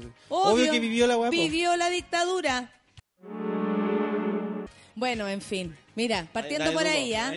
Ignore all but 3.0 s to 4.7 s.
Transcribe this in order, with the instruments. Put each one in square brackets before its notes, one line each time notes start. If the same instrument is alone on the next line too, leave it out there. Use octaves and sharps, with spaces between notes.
[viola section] F#3 G#3 A3 D4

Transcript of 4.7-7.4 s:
Bueno, en fin. Mira, partiendo por ahí, ¿ah?